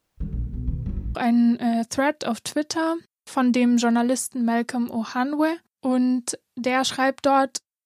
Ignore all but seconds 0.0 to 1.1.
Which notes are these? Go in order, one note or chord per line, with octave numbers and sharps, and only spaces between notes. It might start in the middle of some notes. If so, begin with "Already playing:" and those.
D3 F#3
A#1
B1
B2 D#3
F#3 E4
A1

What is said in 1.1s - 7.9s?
einen äh, Thread auf Twitter von dem Journalisten Malcolm Ohanwe und der schreibt dort,